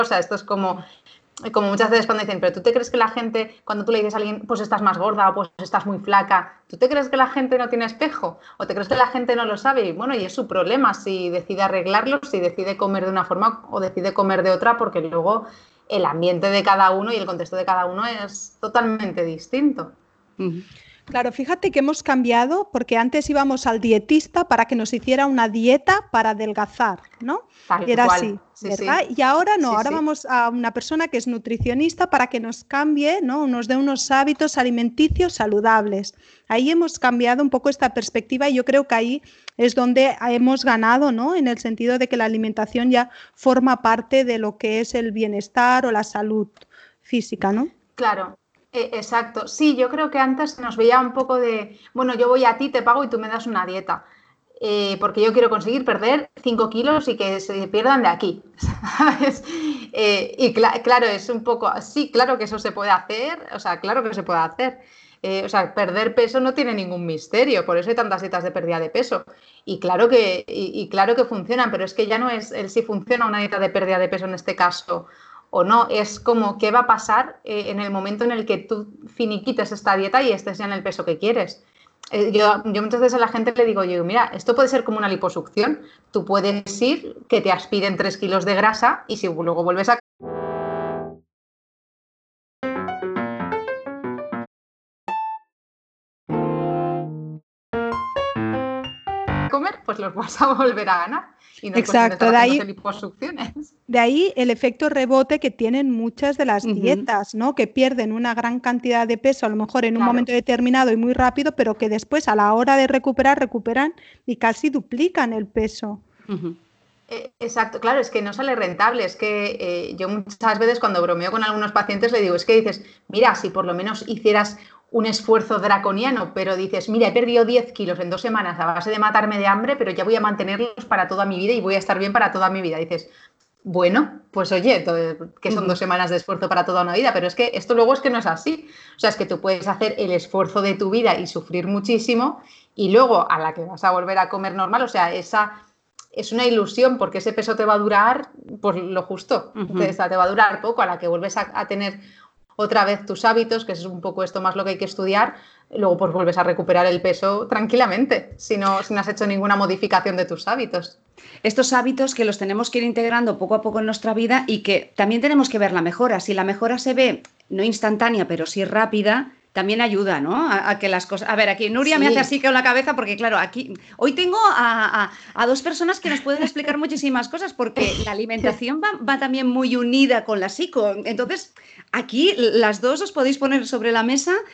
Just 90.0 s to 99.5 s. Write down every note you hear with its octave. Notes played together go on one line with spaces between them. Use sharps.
E2 G#2 E3 A3 B3 G4
C4
F#2
F#5
F#3
A#2
F2
A4
C5
C#4
B2
D5
A#2
A5
D#3 A#3 C4 F4 A4
A#3
C6
C#5
A2
C4
F7
G4
G1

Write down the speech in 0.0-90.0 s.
O sea, esto es como, como muchas veces cuando dicen, pero tú te crees que la gente, cuando tú le dices a alguien, pues estás más gorda o pues estás muy flaca, ¿tú te crees que la gente no tiene espejo? ¿O te crees que la gente no lo sabe? Y bueno, y es su problema si decide arreglarlo, si decide comer de una forma o decide comer de otra, porque luego el ambiente de cada uno y el contexto de cada uno es totalmente distinto. Claro, fíjate que hemos cambiado porque antes íbamos al dietista para que nos hiciera una dieta para adelgazar, ¿no? Era así, ¿verdad? Y ahora no, ahora vamos a una persona que es nutricionista para que nos cambie, ¿no? Nos dé unos hábitos alimenticios saludables. Ahí hemos cambiado un poco esta perspectiva y yo creo que ahí es donde hemos ganado, ¿no? En el sentido de que la alimentación ya forma parte de lo que es el bienestar o la salud física, ¿no? Claro, exacto. Sí, yo creo que antes nos veía un poco de, bueno, yo voy a ti, te pago y tú me das una dieta. Eh, porque yo quiero conseguir perder 5 kilos y que se pierdan de aquí. Eh, y claro, es un poco, sí, claro que eso se puede hacer, o sea, claro que se puede hacer. o sea, perder peso no tiene ningún misterio, por eso hay tantas dietas de pérdida de peso. Y claro que, y claro que funcionan, pero es que ya no es el si funciona una dieta de pérdida de peso en este caso o no. Es como qué va a pasar eh, en el momento en el que tú finiquites esta dieta y estés ya en el peso que quieres. Eh, yo, yo, muchas veces a la gente le digo, yo, mira, esto puede ser como una liposucción. Tú puedes ir, que te aspiren 3 kilos de grasa y si luego vuelves a